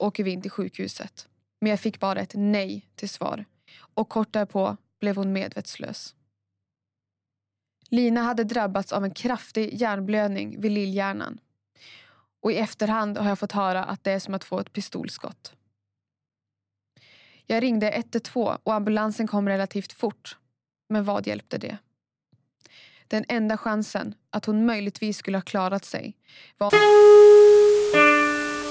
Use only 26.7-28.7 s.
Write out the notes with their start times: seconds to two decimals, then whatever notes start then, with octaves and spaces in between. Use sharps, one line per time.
26.73 G#4
27.94 D4